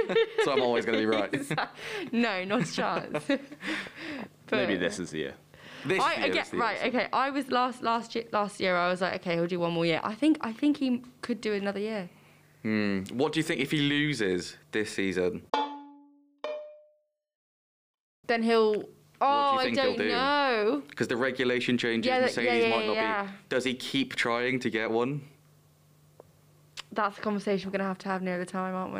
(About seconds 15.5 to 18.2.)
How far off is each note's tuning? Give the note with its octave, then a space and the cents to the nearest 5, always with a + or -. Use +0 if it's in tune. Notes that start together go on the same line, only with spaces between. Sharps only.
D4 -45
D5 +45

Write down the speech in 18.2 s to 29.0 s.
Then he'll. Oh, do you I think he'll don't do? know. Because the regulation changes, Yeah, that- Mercedes yeah, yeah, might not yeah. be. Does he keep trying to get one? That's a conversation we're gonna have to have near the time, aren't we?